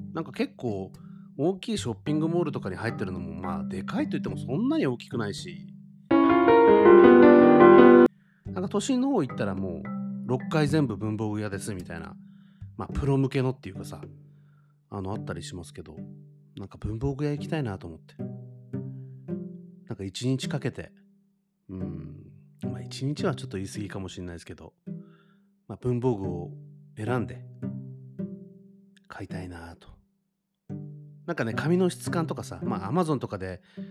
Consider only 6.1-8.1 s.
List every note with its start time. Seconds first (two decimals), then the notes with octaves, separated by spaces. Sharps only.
6.11 C#4 E4
6.29 F4
6.48 A#4
6.67 G#3
6.85 G3 F4
7.04 B3
7.22 D4
7.41 D#3
7.60 G3 F4
7.78 B3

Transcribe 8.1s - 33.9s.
なんか都心の方行ったらも う6階全部文房具屋ですみたいな。まあプロ向けのっていうかさあのあったりしますけど。なんか文房具屋行きたいなと思って。なんか一日かけて 1日はちょっと言い過ぎかもしれないですけど、まあ、文房具を選んで買いたいなと。なんかね、紙の質感とかさ、まマ、Amazon とかで、